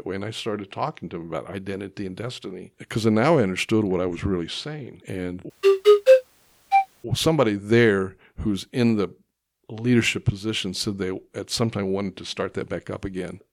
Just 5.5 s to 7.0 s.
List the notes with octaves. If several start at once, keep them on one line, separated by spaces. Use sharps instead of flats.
G4
G#4
C5
G5